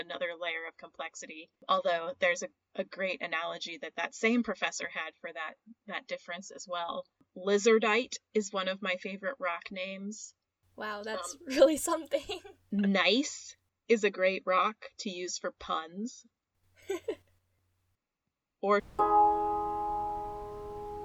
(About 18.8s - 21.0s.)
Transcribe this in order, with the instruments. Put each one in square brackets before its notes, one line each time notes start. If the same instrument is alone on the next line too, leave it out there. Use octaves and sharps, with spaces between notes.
[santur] G#3 E4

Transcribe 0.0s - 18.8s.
another layer of complexity. Although there's a, a great analogy that that same professor had for that that difference as well. Lizardite is one of my favorite rock names. Wow, that's um, really something. gneiss is a great rock to use for puns. or